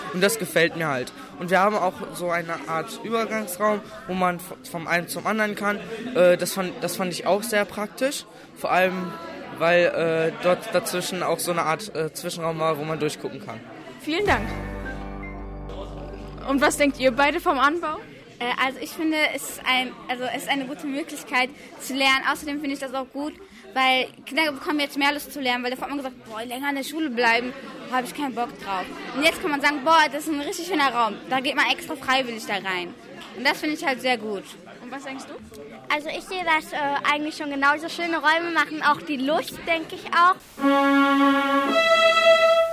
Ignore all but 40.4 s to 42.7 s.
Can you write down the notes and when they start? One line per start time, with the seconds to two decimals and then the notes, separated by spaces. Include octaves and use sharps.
40.62 C#4
41.71 E5